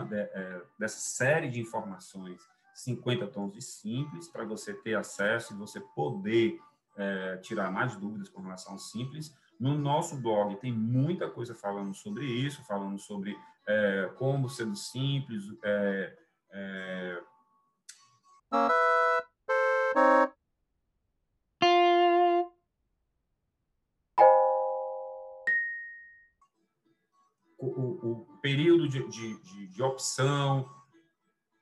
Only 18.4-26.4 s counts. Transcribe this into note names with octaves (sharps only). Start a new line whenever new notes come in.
A#3 C#4 E6
B4 E5 E6
A4 C5
C4 D#4 C#5
F4
C5 D#5 G5 G#5 B5
A#6